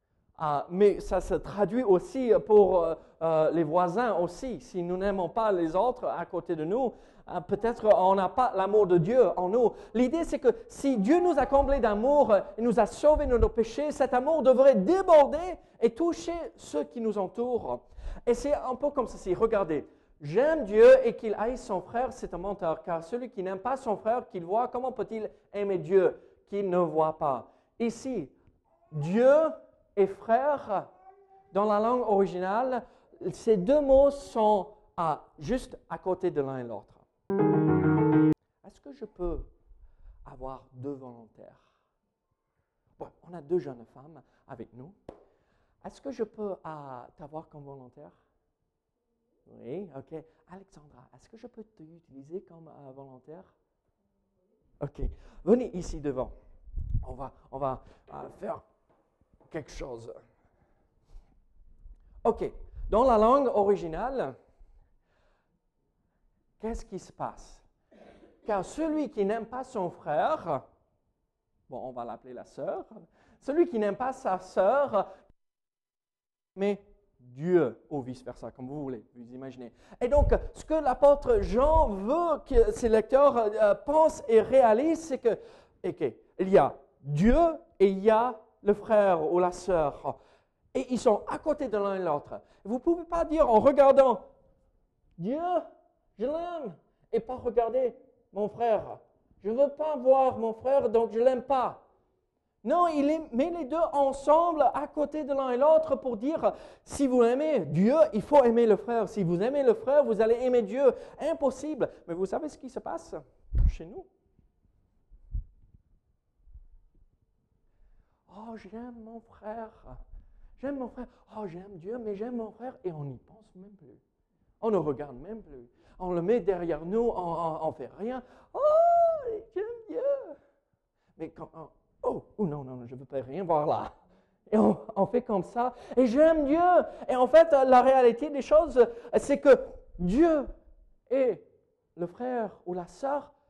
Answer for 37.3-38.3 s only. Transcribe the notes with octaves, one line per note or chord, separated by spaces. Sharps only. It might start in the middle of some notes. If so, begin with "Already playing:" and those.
Already playing: G3
D#3 G#4
D#3
F#2
D#3
D#3 A4
D#3